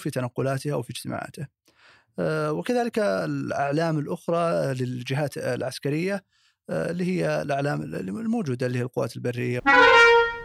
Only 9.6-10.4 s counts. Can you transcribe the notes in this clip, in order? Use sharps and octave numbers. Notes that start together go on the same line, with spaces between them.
C#4
B4
A#4
C5
A#4